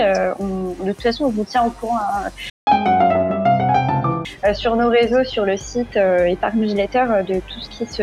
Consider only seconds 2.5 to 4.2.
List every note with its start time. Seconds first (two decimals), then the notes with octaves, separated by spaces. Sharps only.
2.67 G#5
2.71 G#3 G5
2.86 F#2 F#5
3.00 F#2 F5
3.10 E5
3.15 F#2
3.30 G3 E5
3.45 C3 F5
3.59 C3 F#5
3.69 G#5
3.74 C3 G5
3.89 C#2 A5
4.04 E3 D6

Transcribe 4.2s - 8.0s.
euh, sur nos réseaux, sur le site et par newsletter de tout ce qui se